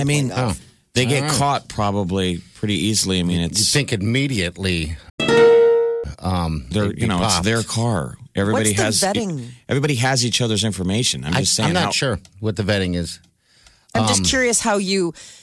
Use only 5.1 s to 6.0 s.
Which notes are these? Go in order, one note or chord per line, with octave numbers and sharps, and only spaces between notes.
E5
A#4
F#5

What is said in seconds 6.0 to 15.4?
um, they're you know it's their car. Everybody What's the has vetting? Everybody has each other's information. I'm I, just saying. I'm not how- sure what the vetting is. I'm um, just curious how you.